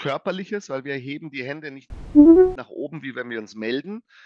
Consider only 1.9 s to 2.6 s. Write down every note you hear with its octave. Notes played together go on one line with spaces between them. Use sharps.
D4
E4
F#4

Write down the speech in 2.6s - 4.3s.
nach oben, wie wenn wir uns melden,